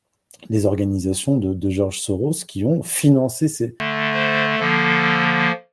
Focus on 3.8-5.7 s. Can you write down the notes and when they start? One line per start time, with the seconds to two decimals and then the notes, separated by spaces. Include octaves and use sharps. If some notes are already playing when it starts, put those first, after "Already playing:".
Already playing: D3 A3
4.13 C5
4.59 D3 F3 A#3 A4